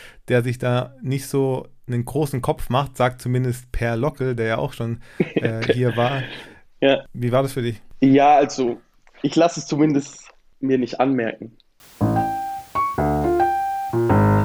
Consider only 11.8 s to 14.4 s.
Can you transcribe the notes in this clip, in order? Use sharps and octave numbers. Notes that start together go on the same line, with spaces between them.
A1
G5
C#6
D2
F4
G5
A#2
G#1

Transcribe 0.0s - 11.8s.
der sich da nicht so einen großen Kopf macht, sagt zumindest Per Lockel, der ja auch schon äh, hier war. Ja. Wie war das für dich? Ja, also ich lasse es zumindest mir nicht anmerken.